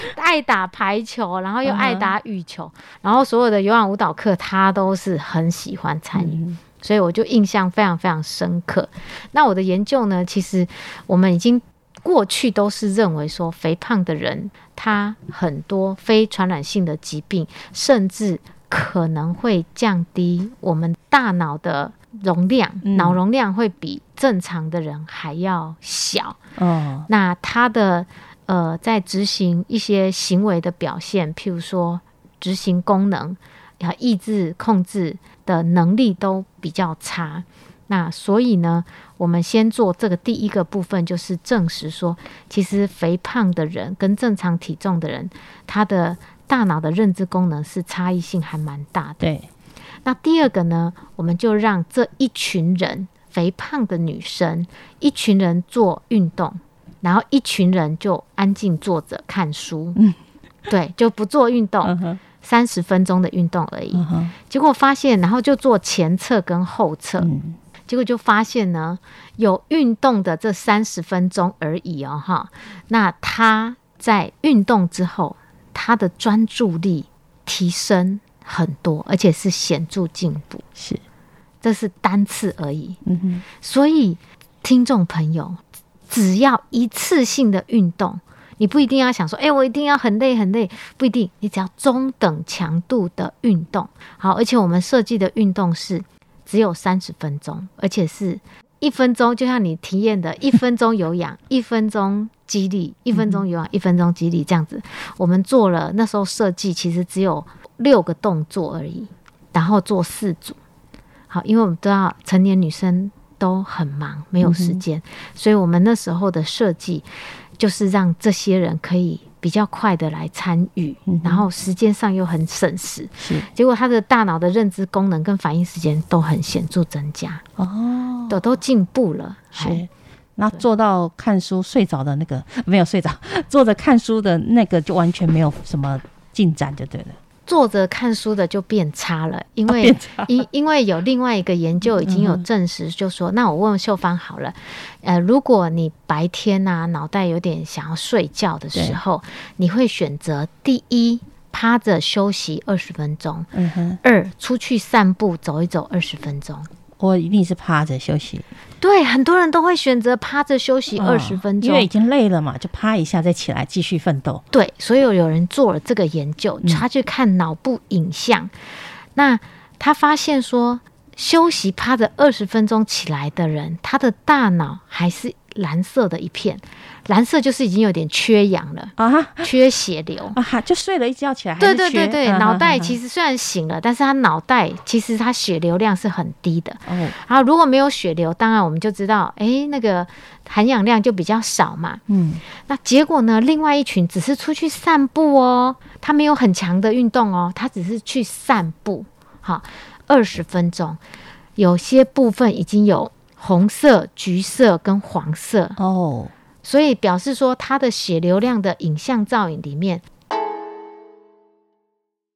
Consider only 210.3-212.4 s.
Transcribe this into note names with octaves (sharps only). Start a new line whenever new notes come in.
G#3 E4 A4